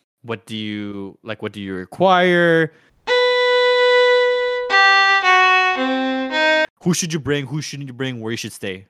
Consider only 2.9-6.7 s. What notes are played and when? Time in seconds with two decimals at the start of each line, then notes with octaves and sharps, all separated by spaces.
3.07 B4
4.70 G4
5.24 F#4
5.78 C4
6.32 D#4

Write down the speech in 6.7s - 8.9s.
Who should you bring? Who shouldn't you bring? Where you should stay?